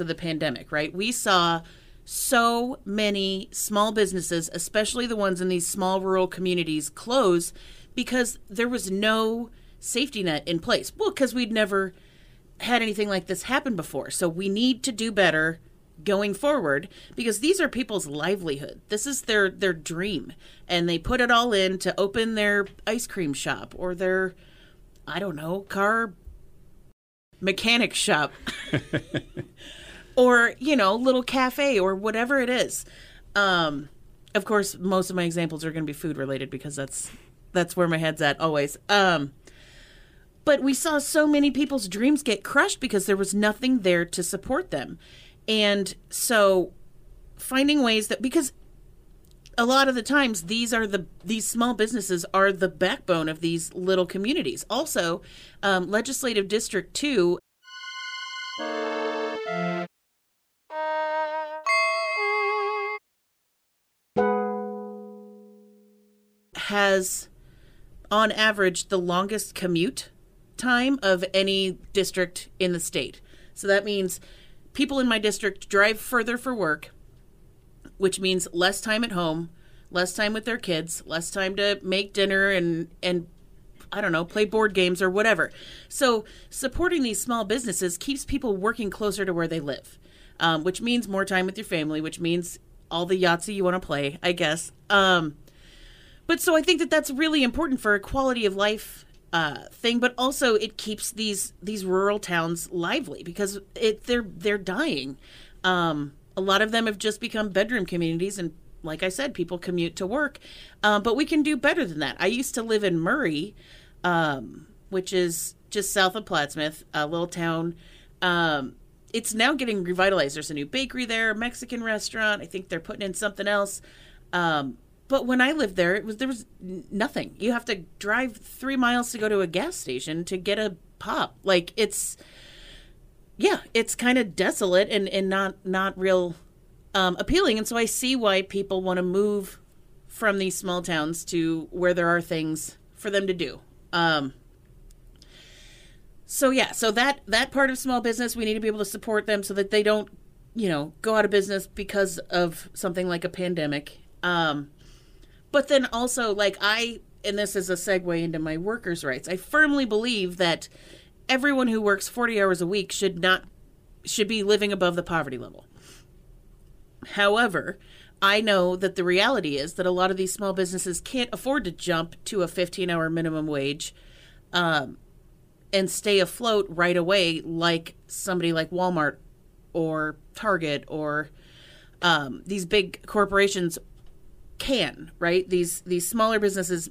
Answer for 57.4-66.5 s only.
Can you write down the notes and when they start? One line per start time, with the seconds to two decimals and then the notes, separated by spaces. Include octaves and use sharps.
57.61 C6 F#6
58.59 A#3 D#4 A4 C#5
59.46 F3 E5 F5
60.72 D#4
61.66 E5 C#6 C7
62.19 G#4
64.16 G#3 G#4 B4 F#5